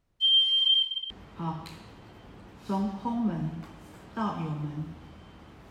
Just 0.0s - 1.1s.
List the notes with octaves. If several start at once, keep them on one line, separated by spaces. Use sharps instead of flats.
G7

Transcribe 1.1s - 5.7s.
好，从空门到有门，